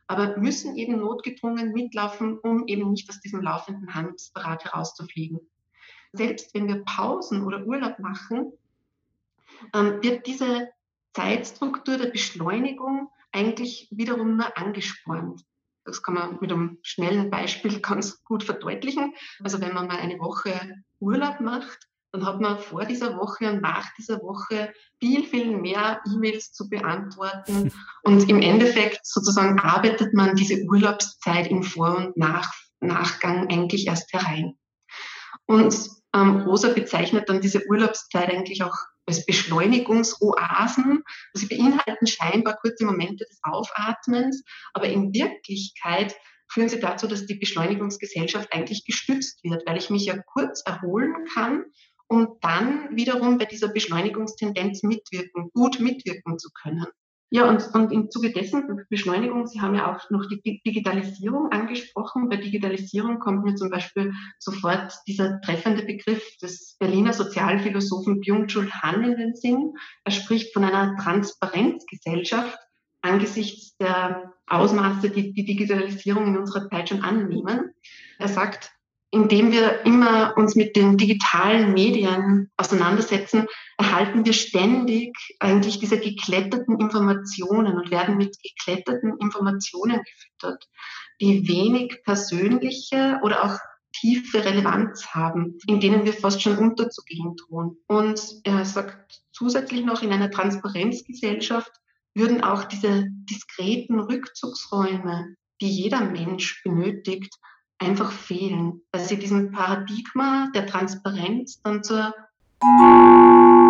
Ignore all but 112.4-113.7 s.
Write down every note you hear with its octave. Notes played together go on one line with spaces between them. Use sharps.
B3 G#5 B5
F4 A5 C#6
F4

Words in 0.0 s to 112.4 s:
Aber müssen eben notgedrungen mitlaufen, um eben nicht aus diesem laufenden Hamsterrad herauszufliegen. Selbst wenn wir Pausen oder Urlaub machen, ähm, wird diese Zeitstruktur der Beschleunigung eigentlich wiederum nur angespornt. Das kann man mit einem schnellen Beispiel ganz gut verdeutlichen. Also wenn man mal eine Woche Urlaub macht, dann hat man vor dieser Woche und nach dieser Woche viel, viel mehr E-Mails zu beantworten. Und im Endeffekt sozusagen arbeitet man diese Urlaubszeit im Vor- und nach Nachgang eigentlich erst herein. Und ähm, Rosa bezeichnet dann diese Urlaubszeit eigentlich auch als Beschleunigungsoasen. Also sie beinhalten scheinbar kurze Momente des Aufatmens, aber in Wirklichkeit führen sie dazu, dass die Beschleunigungsgesellschaft eigentlich gestützt wird, weil ich mich ja kurz erholen kann, um dann wiederum bei dieser Beschleunigungstendenz mitwirken, gut mitwirken zu können. Ja, und, und im Zuge dessen, Beschleunigung, Sie haben ja auch noch die Digitalisierung angesprochen. Bei Digitalisierung kommt mir zum Beispiel sofort dieser treffende Begriff des Berliner Sozialphilosophen Byung-Chul Han in den Sinn. Er spricht von einer Transparenzgesellschaft angesichts der Ausmaße, die die Digitalisierung in unserer Zeit schon annehmen. Er sagt, indem wir immer uns mit den digitalen Medien auseinandersetzen, erhalten wir ständig eigentlich diese gekletterten Informationen und werden mit gekletterten Informationen gefüttert, die wenig persönliche oder auch tiefe Relevanz haben, in denen wir fast schon unterzugehen drohen. Und er sagt zusätzlich noch, in einer Transparenzgesellschaft würden auch diese diskreten Rückzugsräume, die jeder Mensch benötigt, einfach fehlen, weil sie diesem Paradigma der Transparenz dann zur,